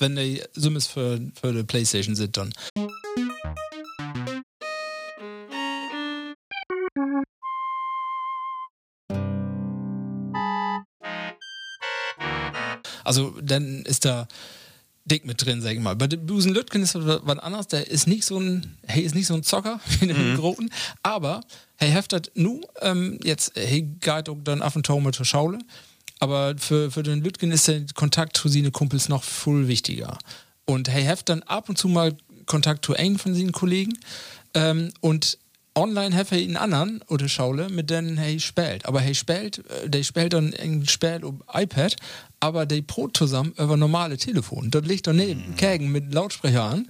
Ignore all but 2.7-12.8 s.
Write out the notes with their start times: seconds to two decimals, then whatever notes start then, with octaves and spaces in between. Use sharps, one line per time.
2.76 G#3
2.89 E6
3.04 G#4
3.17 B3
3.29 D#5
3.44 D#2
3.57 D#5
3.72 D#4
3.84 E6
3.99 D3
4.15 B2
4.27 C4
4.61 D#5
5.20 G#3
5.50 C#4 A#5
5.90 D4
6.51 G5
6.70 F#4
6.96 C#4
7.43 C6
9.10 G2 C3 G3
10.34 G#4 A5 B5
11.03 F3 G#3 D#4
11.41 G6
11.81 A#4 C5 C#5 F#5 A5 B5
12.19 D2 E3 A#3 F#4 A#4
12.53 A#2 A3 B3 D#5 F6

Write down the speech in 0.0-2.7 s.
wenn die Summes für, für die Playstation sind dann.